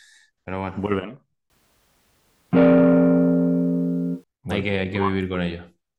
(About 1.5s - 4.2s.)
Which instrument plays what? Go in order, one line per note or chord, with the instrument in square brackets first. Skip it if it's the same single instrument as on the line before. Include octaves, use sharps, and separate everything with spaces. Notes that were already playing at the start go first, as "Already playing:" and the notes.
[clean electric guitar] F3 C4 G#4 A#4 D5